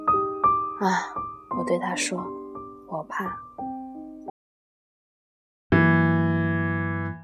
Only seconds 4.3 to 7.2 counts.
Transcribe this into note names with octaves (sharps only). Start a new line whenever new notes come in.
G2 E3 F#3 A#3